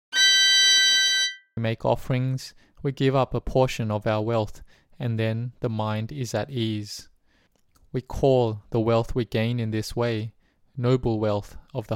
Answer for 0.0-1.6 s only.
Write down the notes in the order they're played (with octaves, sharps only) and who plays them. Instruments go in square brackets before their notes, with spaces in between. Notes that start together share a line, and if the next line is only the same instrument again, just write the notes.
[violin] G6 B6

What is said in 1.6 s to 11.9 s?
make offerings, we give up a portion of our wealth, and then the mind is at ease. We call the wealth we gain in this way noble wealth of the